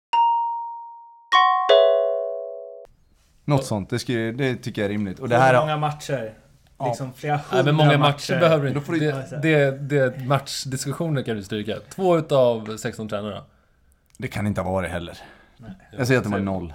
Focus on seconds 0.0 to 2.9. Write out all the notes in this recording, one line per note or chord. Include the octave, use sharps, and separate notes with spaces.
A#5
F#5 C6 C#6 A#6
G#4 B4 C#5 E5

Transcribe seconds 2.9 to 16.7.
Något sånt, det, skulle, det tycker jag är rimligt. Och det här Hur är, många matcher? Ja. Liksom flera hundra Nej men många matcher, behöver du Då inte. får du- Det, det, det matchdiskussioner kan du stryka. Två utav 16 tränare. det kan inte ha varit heller. Nej. Jag säger att det var noll.